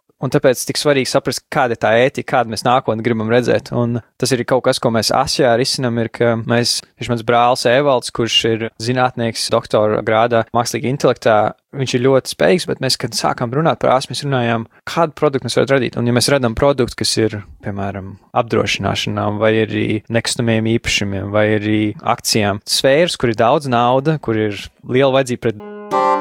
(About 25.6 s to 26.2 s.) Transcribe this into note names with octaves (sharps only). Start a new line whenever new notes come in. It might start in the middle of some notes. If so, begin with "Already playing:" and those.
Already playing: G#3
G3 D4 G4 C5